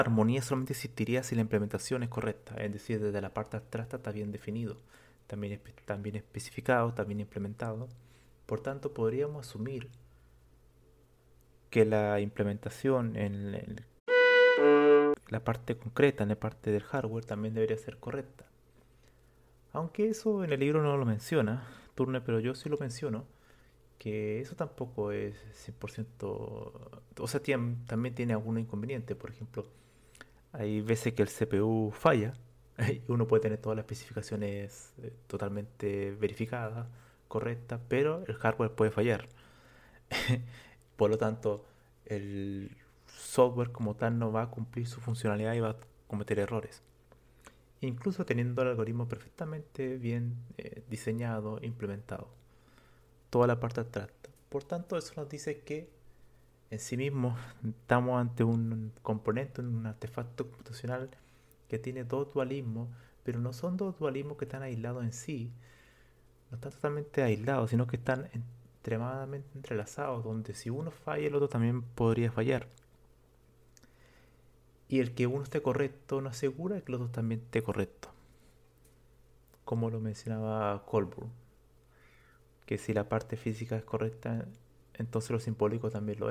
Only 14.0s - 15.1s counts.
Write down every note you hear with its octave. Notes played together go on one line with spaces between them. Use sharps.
B4
D3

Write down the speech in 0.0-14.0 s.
armonía solamente existiría si la implementación es correcta, es decir, desde la parte abstracta está bien definido, también, también especificado, también implementado. Por tanto, podríamos asumir que la implementación en